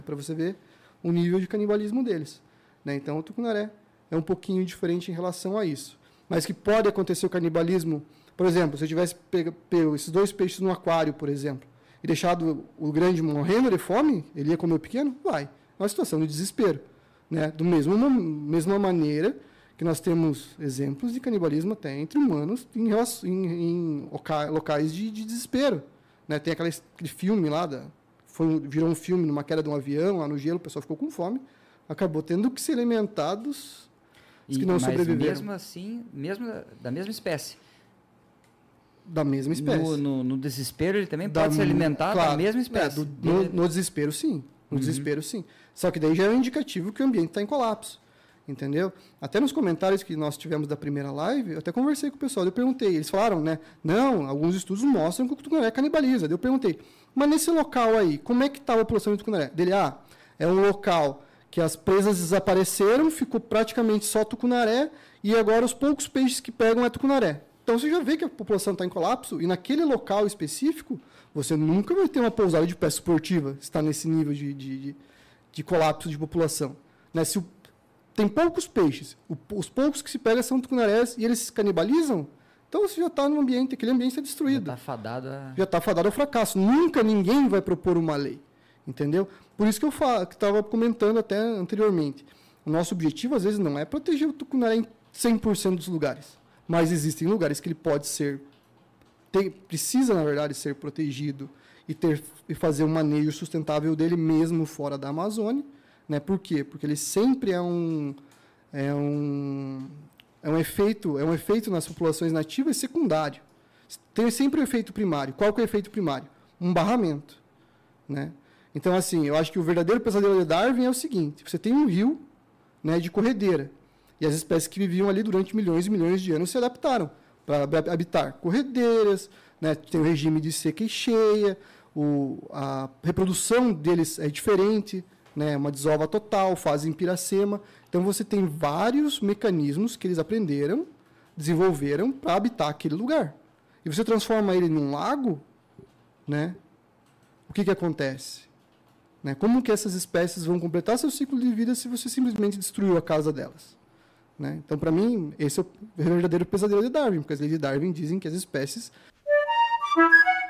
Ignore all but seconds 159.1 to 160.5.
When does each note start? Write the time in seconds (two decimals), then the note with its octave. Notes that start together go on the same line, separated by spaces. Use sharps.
159.27 D5
159.48 A#5
159.81 D6
159.97 E4
160.10 G#6
160.25 F#5